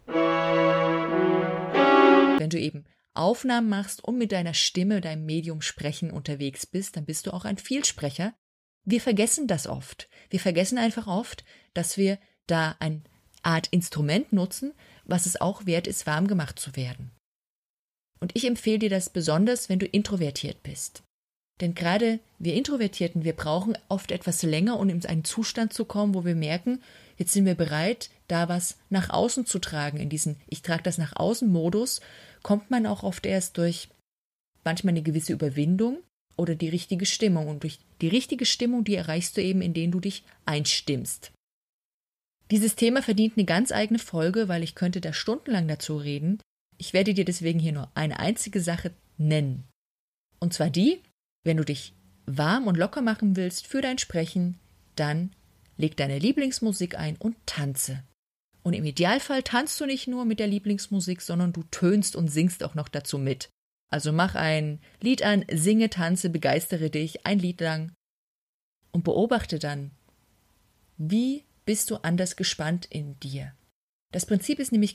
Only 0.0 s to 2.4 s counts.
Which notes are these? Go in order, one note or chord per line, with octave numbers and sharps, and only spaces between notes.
E3 E4 C#5
E3 F#3
F#3 C#4 D4 E4 F#4 G4